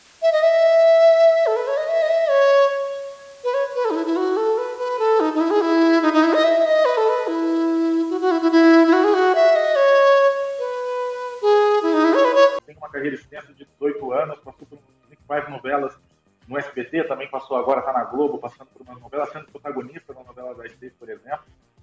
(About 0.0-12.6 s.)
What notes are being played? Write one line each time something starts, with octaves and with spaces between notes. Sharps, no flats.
E5
D#5
E5
A4
B4
C#5
D#5
E5
D#5
E5
C#5
B4
C#5
B4
A4
D#4
E4
E4
F#4
A4
B4
B4
A4
D#4
D#4
E4
G#4
E4
D#4
D#4
E4
D#5
E5
D#5
B4
A4
B4
E4
F#4
F#4
E4
E4
E4
E4
F#4
G#4
F#4
E5
D#5
C#5
B4
G#4
E4
D#4
E4
C#5
B4
C#5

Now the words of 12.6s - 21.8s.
tem uma carreira extensa de 18 anos, passou por mais novelas no SBT, também passou agora, está na Globo, passando por uma novela, sendo protagonista na novela da SBT, por exemplo.